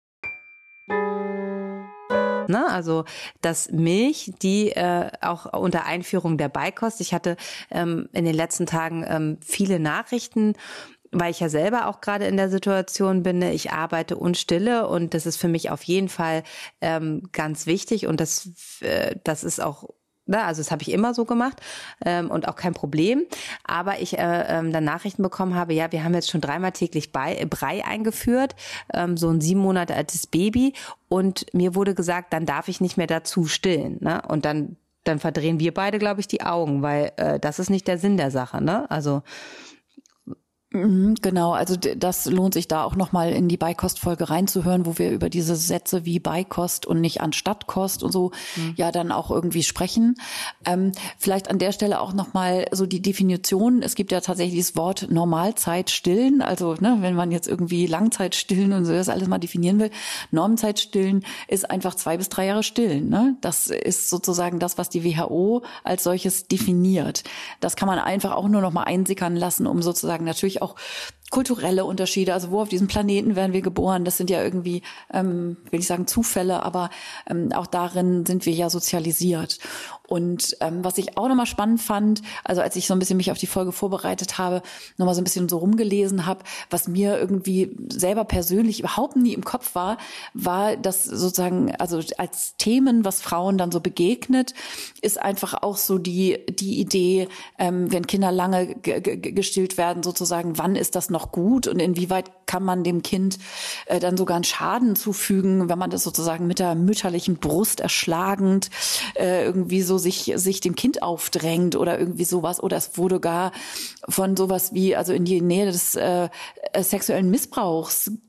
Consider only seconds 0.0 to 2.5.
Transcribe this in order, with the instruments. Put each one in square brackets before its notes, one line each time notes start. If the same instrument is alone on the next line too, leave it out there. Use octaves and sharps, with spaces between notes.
[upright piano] D7
[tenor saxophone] G3 [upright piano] G#4 B5 A6
[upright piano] G#3 C#5 D5 [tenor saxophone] B4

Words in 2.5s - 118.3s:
Ne? Also dass Milch, die äh, auch unter Einführung der Beikost, ich hatte ähm, in den letzten Tagen ähm, viele Nachrichten weil ich ja selber auch gerade in der Situation bin, ne, ich arbeite und stille und das ist für mich auf jeden Fall ähm, ganz wichtig und das, äh, das ist auch also das habe ich immer so gemacht ähm, und auch kein Problem. Aber ich äh, ähm, dann Nachrichten bekommen habe, ja, wir haben jetzt schon dreimal täglich bei, Brei eingeführt, ähm, so ein sieben Monate altes Baby. Und mir wurde gesagt, dann darf ich nicht mehr dazu stillen. Ne? Und dann, dann verdrehen wir beide, glaube ich, die Augen, weil äh, das ist nicht der Sinn der Sache. Ne? Also genau, also das lohnt sich da auch nochmal in die Beikostfolge reinzuhören, wo wir über diese Sätze wie Beikost und nicht Anstattkost und so mhm. ja dann auch irgendwie sprechen. Ähm, vielleicht an der Stelle auch nochmal so die Definition. Es gibt ja tatsächlich das Wort Normalzeit stillen. Also ne, wenn man jetzt irgendwie Langzeit stillen und so das alles mal definieren will. Normzeit stillen ist einfach zwei bis drei Jahre stillen. Ne? Das ist sozusagen das, was die WHO als solches definiert. Das kann man einfach auch nur noch mal einsickern lassen, um sozusagen natürlich auch auch kulturelle Unterschiede. Also wo auf diesem Planeten werden wir geboren? Das sind ja irgendwie, ähm, will ich sagen, Zufälle, aber ähm, auch darin sind wir ja sozialisiert. Und ähm, was ich auch nochmal spannend fand, also als ich so ein bisschen mich auf die Folge vorbereitet habe, nochmal so ein bisschen so rumgelesen habe, was mir irgendwie selber persönlich überhaupt nie im Kopf war, war, dass sozusagen, also als Themen, was Frauen dann so begegnet, ist einfach auch so die, die Idee, ähm, wenn Kinder lange gestillt werden, sozusagen, wann ist das noch gut und inwieweit kann man dem Kind äh, dann sogar einen Schaden zufügen, wenn man das sozusagen mit der mütterlichen Brust erschlagend äh, irgendwie so sich sich dem Kind aufdrängt oder irgendwie sowas. Oder es wurde gar von sowas wie also in die Nähe des äh, sexuellen Missbrauchs